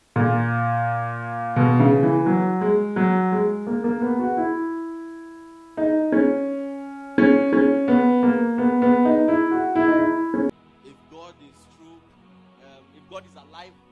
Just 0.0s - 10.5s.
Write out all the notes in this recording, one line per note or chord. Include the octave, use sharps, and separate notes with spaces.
A#2
B2
C#3
E3
F#3
G#3
F#3
G#3
A#3
A#3
B3
F#4
E4
D#4
C#4
C#4
C#4
B3
A#3
B3
B3
D#4
E4
F#4
E4
D#4
E4
C#4